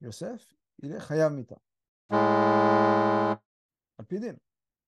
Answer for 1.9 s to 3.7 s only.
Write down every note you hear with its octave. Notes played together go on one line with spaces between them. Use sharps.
A2 G#3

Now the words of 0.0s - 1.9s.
Yosef, il est Chayav Mita.